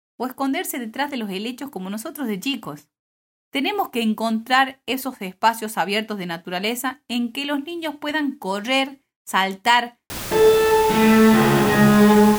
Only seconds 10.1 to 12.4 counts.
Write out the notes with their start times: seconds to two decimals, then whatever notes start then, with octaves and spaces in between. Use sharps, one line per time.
10.32 A4
10.91 A3
11.32 C#2
11.67 G#3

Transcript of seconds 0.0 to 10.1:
o esconderse detrás de los helechos como nosotros de chicos. Tenemos que encontrar esos espacios abiertos de naturaleza en que los niños puedan correr, saltar,